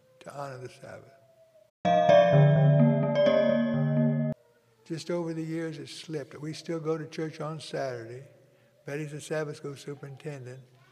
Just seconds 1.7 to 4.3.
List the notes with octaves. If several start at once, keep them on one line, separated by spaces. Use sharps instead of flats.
F3 D#5 F5
F3 D5 E5
D3
D3
A#3
A#3
D5
A#3 C#5 D#5
A#3
D3
A#3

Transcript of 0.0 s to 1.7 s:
to honor the Sabbath.